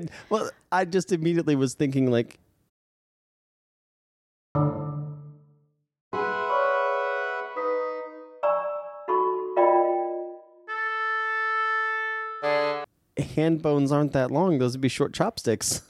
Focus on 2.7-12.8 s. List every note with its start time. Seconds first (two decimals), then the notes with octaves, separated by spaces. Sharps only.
4.55 D3
6.13 G#4 B4 E5 F#5 C6
6.49 C#5 D5 B5 C#6 F6
7.56 D#4 B4 D#6 B6
8.43 D5 G#5 A#5 C#6 E6
9.08 D#4 F#4 A4 B5 C#6
9.56 F4 A#4 D5 D#5 G5 B5
10.68 A4
12.43 D3 G#4